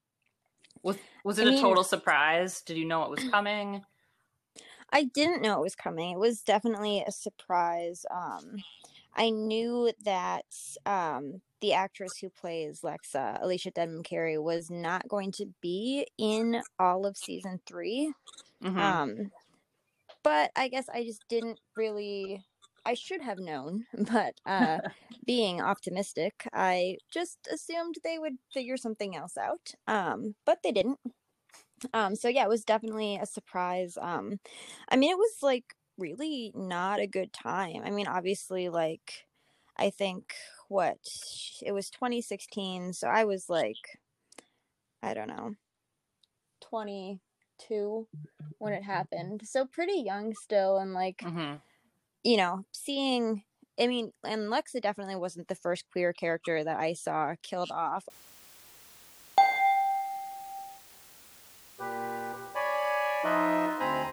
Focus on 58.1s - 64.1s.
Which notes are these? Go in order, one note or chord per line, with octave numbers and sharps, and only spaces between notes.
G5
A#2 G4 B4
C#5 D5 G#5 B5
F3 D#4 F4 B4 D#5 E5
D2 C4 C5 G#5 A#5 B5